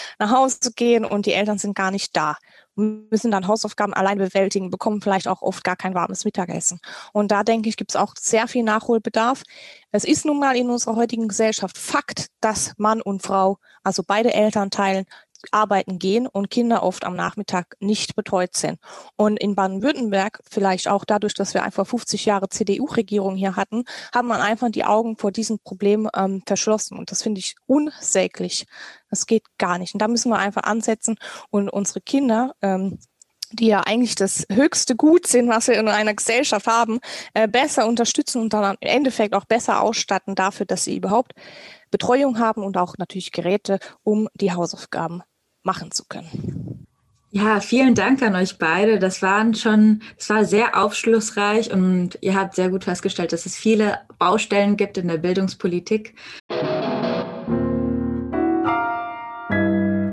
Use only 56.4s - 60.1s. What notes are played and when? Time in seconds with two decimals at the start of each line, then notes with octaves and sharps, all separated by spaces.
56.50 F4 G#4 A4 B4 D#5 E5
56.62 D#3 C#4 D#4 F#4 A4 D#5
56.82 G#3 B3 C4 G#4 E5
57.02 F3 F#3 A#3 B4 C#5 E5
57.47 D#2 A#2 C4
58.32 D4 E4 F#4
58.64 F5 A#5 D6 E6 F6
59.50 G2 E4 D#5 G#6 B6